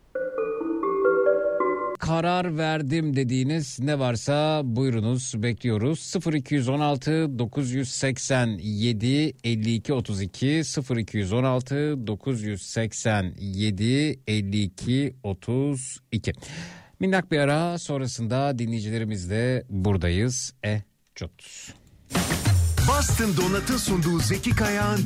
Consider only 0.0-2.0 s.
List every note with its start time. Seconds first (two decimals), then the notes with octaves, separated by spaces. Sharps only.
0.15 C5
0.38 A4
0.61 E4
0.83 G4
1.05 B4
1.26 D5
1.60 F#4